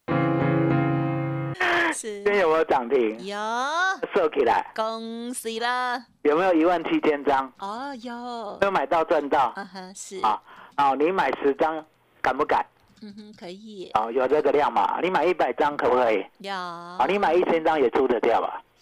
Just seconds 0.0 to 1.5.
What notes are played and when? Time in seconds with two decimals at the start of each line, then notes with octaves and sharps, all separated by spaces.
0.08 C#3 E3 C4
0.40 C#3 E3
0.70 C#3 C4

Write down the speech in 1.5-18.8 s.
是今天有没有涨停？有，收起来。恭喜了。有没有一万七千张？哦，有有，没有买到赚到？是，啊哦！你买十张敢不敢？嗯哼，可以，哦，有这个量嘛？你买一百张可不可以？有，啊，你买一千张也出得掉吧？